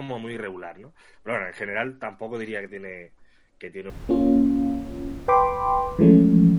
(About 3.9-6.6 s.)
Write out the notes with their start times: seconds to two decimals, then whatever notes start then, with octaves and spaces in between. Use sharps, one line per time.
4.09 A#3 C#4 F4
5.28 B4 G5 B5 C6 D6
5.99 E3 F3 G#3 A3 C#4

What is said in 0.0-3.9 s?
como muy irregular, ¿no? Pero bueno, en general tampoco diría que tiene que tiene